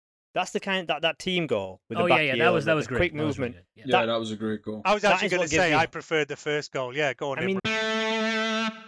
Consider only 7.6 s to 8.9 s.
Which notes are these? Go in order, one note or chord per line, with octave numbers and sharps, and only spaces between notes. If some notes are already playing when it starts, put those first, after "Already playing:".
A3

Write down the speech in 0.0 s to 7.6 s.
that's the kind that that team goal with oh the yeah, back yeah, heel, that was that was great. quick That was really movement. good. Yeah, Yeah. that was a great goal. I was actually going to say me- I preferred the first goal. Yeah, go on. I mean, Imran.